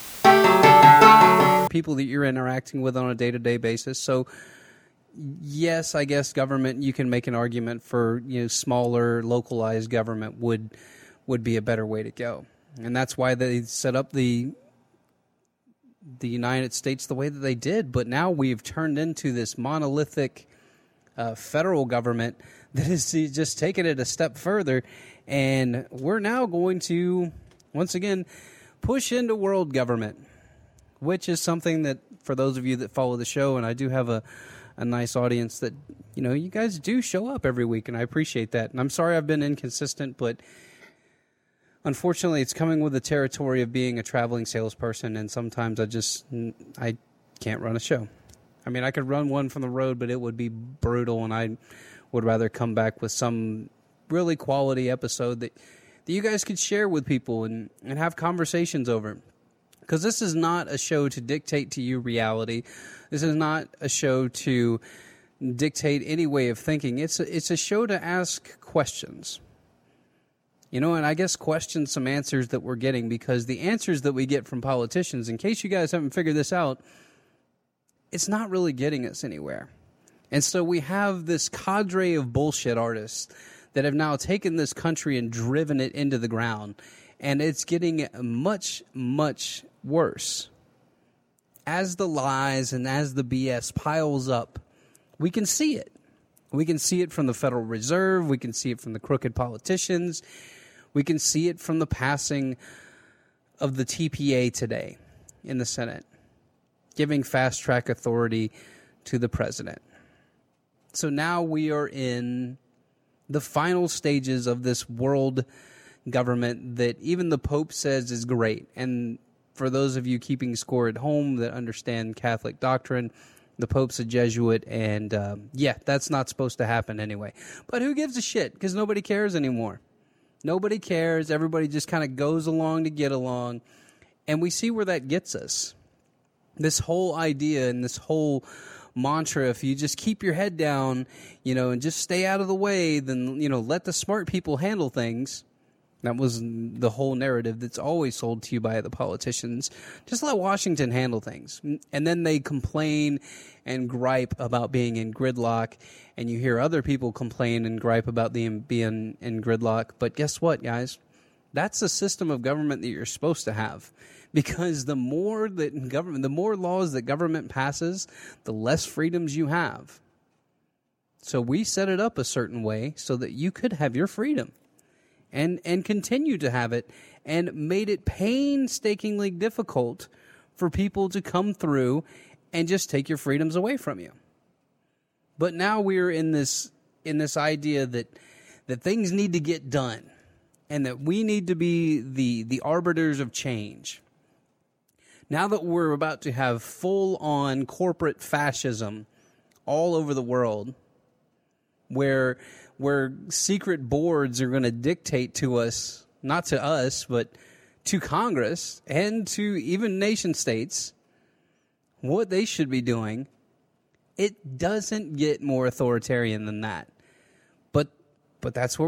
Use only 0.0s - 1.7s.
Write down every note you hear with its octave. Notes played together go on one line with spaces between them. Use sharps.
A3 G4
F#3
D3 A4
D3
A3 A4
F#3
D3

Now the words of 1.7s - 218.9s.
people that you're interacting with on a day to day basis. So. Yes, I guess government. You can make an argument for you know smaller, localized government would would be a better way to go, and that's why they set up the the United States the way that they did, but now we've turned into this monolithic uh, federal government that is just taking it a step further, and we're now going to once again push into world government, which is something that for those of you that follow the show, and I do have a a nice audience that you know you guys do show up every week, and I appreciate that. And I'm sorry I've been inconsistent, but unfortunately, it's coming with the territory of being a traveling salesperson, and sometimes I just I can't run a show. I mean, I could run one from the road, but it would be brutal, and I would rather come back with some really quality episode that that you guys could share with people and and have conversations over. Because this is not a show to dictate to you reality. This is not a show to dictate any way of thinking. It's a, it's a show to ask questions you know, and I guess question some answers that we're getting because the answers that we get from politicians, in case you guys haven't figured this out, it's not really getting us anywhere. And so we have this cadre of bullshit artists that have now taken this country and driven it into the ground. And it's getting much, much worse. As the lies and as the BS piles up, we can see it. We can see it from the Federal Reserve. We can see it from the crooked politicians. We can see it from the passing of the TPA today in the Senate, giving fast track authority to the president. So now we are in the final stages of this world government that even the Pope says is great. And for those of you keeping score at home that understand Catholic doctrine, the Pope's a Jesuit, and um, yeah, that's not supposed to happen anyway. But who gives a shit? Because nobody cares anymore. Nobody cares. Everybody just kind of goes along to get along. And we see where that gets us. This whole idea and this whole mantra if you just keep your head down, you know, and just stay out of the way, then, you know, let the smart people handle things. That was the whole narrative that's always sold to you by the politicians. Just let Washington handle things. And then they complain and gripe about being in gridlock. And you hear other people complain and gripe about being, being in gridlock. But guess what, guys? That's the system of government that you're supposed to have. Because the more that government, the more laws that government passes, the less freedoms you have. So we set it up a certain way so that you could have your freedom and and continue to have it and made it painstakingly difficult for people to come through and just take your freedoms away from you. But now we're in this in this idea that that things need to get done and that we need to be the the arbiters of change. Now that we're about to have full on corporate fascism all over the world where where secret boards are going to dictate to us, not to us, but to Congress and to even nation states what they should be doing. It doesn't get more authoritarian than that. But but that's where